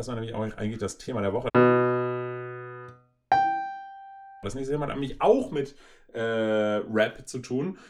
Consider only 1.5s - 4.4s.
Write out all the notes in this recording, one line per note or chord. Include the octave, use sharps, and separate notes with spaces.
B2
G5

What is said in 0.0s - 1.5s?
Das war nämlich auch eigentlich das Thema der Woche.